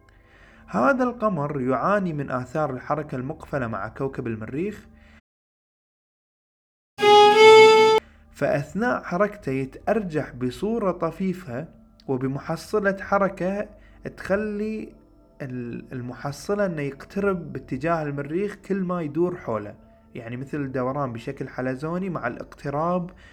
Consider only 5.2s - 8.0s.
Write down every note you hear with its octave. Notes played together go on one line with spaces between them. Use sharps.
G#4
A4